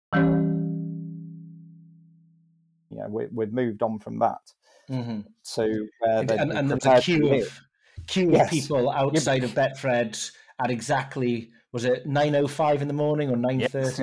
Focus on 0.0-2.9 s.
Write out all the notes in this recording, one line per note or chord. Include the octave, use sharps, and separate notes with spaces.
E3 G3 C#4 G4 C#5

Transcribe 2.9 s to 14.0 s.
You know, we, we've moved on from that mm-hmm. to uh, and, and, and the queue of queue yes. of people outside of Betfred at exactly was it nine oh five in the morning or nine thirty Yes, or